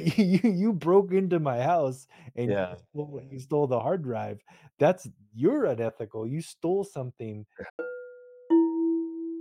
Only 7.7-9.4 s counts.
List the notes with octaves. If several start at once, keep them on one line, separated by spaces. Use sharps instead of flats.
B4
E4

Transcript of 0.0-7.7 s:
you you broke into my house and you stole, you stole the hard drive. That's you're unethical. You stole something,